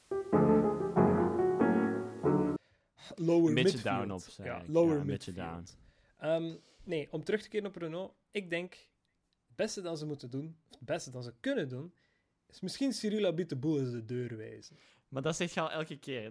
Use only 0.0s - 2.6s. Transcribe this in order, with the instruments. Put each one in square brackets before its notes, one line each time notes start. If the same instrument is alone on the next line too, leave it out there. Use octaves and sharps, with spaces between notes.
[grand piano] G4
[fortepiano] D2 D3 F3 G#3 [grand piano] G#4
[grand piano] A4
G#4
G4
[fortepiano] G#1 F#2 C#3 F3 A#3 [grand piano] F#4
[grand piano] F4
F#4
[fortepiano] A2 F#3 A#3 C#4
D#2 D3 F#3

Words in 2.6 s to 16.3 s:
lower Een beetje midfield. down op, Ja, eigenlijk. lower Ja, een beetje midfield. Ehm, nee, om terug te keren op Renault, ik denk, het beste dat ze moeten doen, of het beste dat ze kunnen doen, is misschien Cyril Abiteboul eens de deur wijzen. Maar dat zegt je al elke keer.